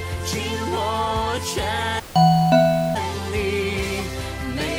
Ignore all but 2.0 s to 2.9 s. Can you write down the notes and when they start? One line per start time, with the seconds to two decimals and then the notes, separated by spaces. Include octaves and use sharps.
2.16 E3 F#5
2.52 B3 E5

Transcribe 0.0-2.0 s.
尽我全